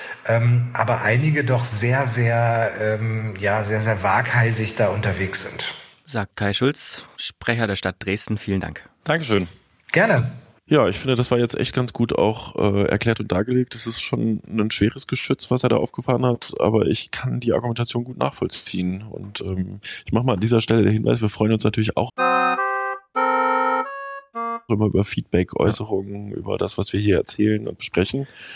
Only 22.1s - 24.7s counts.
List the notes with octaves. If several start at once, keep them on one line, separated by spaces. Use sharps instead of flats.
F#3 C4 C5 D#6
G4 C5
C4 A4 A#4
C#5
A#3